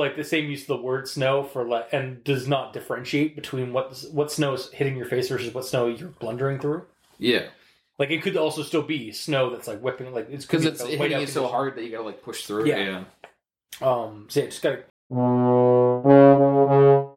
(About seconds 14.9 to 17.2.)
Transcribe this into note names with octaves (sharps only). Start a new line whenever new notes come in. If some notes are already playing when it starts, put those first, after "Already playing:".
B2
C#3
C#3
C#3